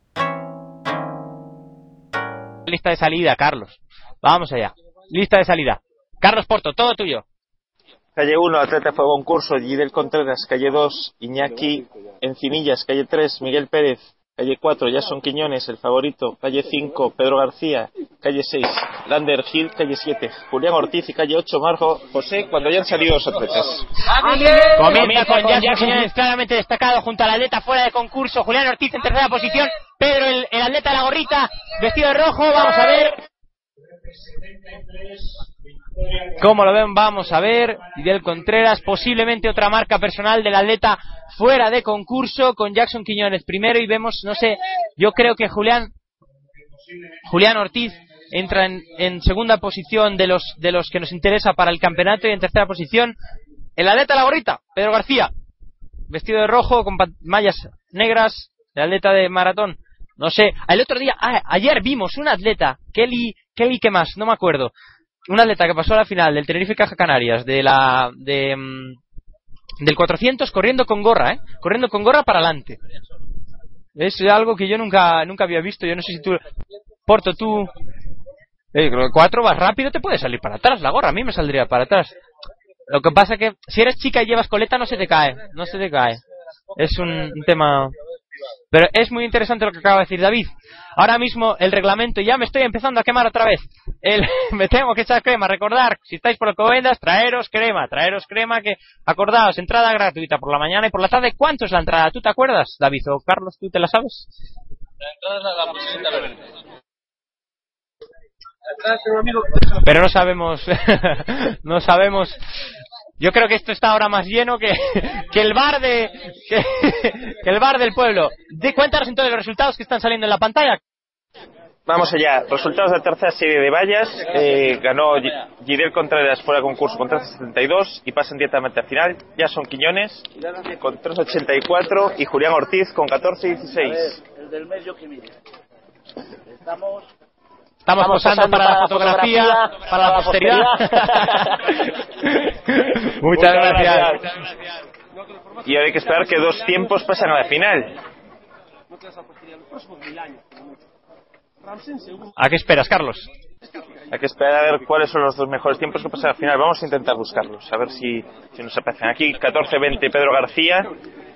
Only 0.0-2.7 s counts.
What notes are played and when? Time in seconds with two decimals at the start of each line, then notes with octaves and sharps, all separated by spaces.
0.16 E3 C4 C#4 C#5 E5
0.85 D#3 F3 A#3 C4 C#4 E4
2.13 A2 G3 C#4 A#4 F#5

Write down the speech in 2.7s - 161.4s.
lista de salida, Carlos. Vamos allá. Lista de salida. Carlos Porto, todo tuyo. Calle 1, Atleta fue concurso, Gidel Contreras. Calle 2, Iñaki Encimillas. Calle 3, Miguel Pérez. Calle 4, Jason Quiñones, el favorito. Calle 5, Pedro García. Calle 6, Lander Gil. Calle 7, Julián Ortiz. Y calle 8, Marjo José, cuando hayan salido los atletas. Comienza con Jason Quiñones claramente destacado junto al atleta fuera de concurso. Julián Ortiz en tercera posición. Pedro, el, el atleta de la gorrita, vestido de rojo. Vamos a ver. Como lo ven, vamos a ver. Miguel Contreras, posiblemente otra marca personal del atleta fuera de concurso con Jackson Quiñones primero y vemos, no sé, yo creo que Julián Julián Ortiz entra en, segunda posición de los de los que nos interesa para el campeonato y en tercera posición el atleta la gorrita, Pedro García, vestido de rojo con mallas negras, el atleta de maratón No sé, el otro día, ah, ayer vimos un atleta, Kelly, Kelly, ¿qué más? No me acuerdo. Un atleta que pasó a la final del Tenerife Caja Canarias, de la, de, mm, del 400 corriendo con gorra, ¿eh? Corriendo con gorra para adelante. Es algo que yo nunca, nunca había visto. Yo no sé si tú, Porto, tú, eh, cuatro vas rápido, te puede salir para atrás la gorra. A mí me saldría para atrás. Lo que pasa que si eres chica y llevas coleta no se te cae, no se te cae. Es un tema. Pero es muy interesante lo que acaba de decir David. Ahora mismo el reglamento, ya me estoy empezando a quemar otra vez. El, me tengo que echar crema. Recordar, si estáis por Alcobendas, traeros crema, traeros crema que, acordaos, entrada gratuita por la mañana y por la tarde. ¿Cuánto es la entrada? ¿Tú te acuerdas, David? O Carlos, ¿tú te la sabes? La entrada es la, la Verde. Pero no sabemos, no sabemos. Yo creo que esto está ahora más lleno que, que el bar de que, que el bar del pueblo. De, cuéntanos entonces los resultados que están saliendo en la pantalla. Vamos allá. Resultados de la tercera serie de vallas. Eh, ganó Gi- Gidel Contreras fuera de concurso con 13.72 y pasan directamente a final. Ya son Quiñones con 3.84 y Julián Ortiz con 14.16. El del medio que mire. Estamos. Estamos posando para la fotografía, para la posteridad. Muchas gracias. Y ahora hay que esperar que dos tiempos pasen a la final. ¿A qué esperas, Carlos? Hay que esperar a ver cuáles son los dos mejores tiempos que pasan a la final. Vamos a intentar buscarlos, a ver si, si nos aparecen. Aquí 14.20 Pedro García,